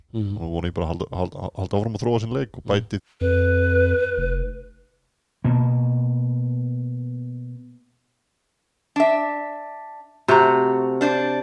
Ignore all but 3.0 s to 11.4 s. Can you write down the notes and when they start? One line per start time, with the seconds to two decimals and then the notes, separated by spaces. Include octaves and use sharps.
3.21 F2 B4
4.18 F1
5.44 B2 A#3
8.96 D4 E5
10.28 C3 A3 F#4 A#5
11.01 D4 C5 D5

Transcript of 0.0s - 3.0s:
-hmm. og vona ég bara að halda, halda, halda áfram að þróa sinn leik og bæti